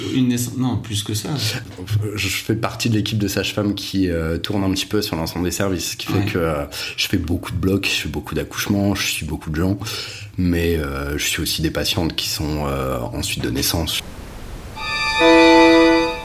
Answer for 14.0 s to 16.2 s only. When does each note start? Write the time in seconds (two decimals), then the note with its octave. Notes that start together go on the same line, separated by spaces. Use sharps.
14.79 A5 D6 D#6
15.19 E4 B4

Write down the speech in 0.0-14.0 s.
une naissance? Non, plus que ça. je fais partie de l'équipe de sages-femmes qui euh, tourne un petit peu sur l'ensemble des services, ce qui Ouais. fait que euh, je fais beaucoup de blocs, je fais beaucoup d'accouchements, je suis beaucoup de gens, mais euh, je suis aussi des patientes qui sont euh, en suite de naissance, je